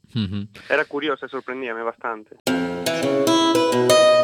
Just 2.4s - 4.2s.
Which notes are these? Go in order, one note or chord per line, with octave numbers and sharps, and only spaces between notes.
F2
E3
C#3
E4
B4
B2
D#5